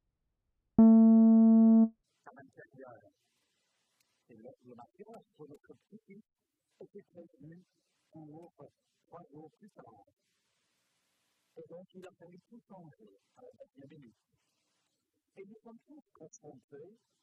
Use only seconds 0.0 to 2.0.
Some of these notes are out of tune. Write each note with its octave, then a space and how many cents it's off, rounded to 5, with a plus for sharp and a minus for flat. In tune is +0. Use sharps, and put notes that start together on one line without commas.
A3 +35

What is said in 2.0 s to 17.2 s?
à l'intérieur. Et le, le mariage pour notre petit était prévu pour trois jours plus tard. Et donc, il a fallu tout changer à la dernière minute. Et nous sommes tous confrontés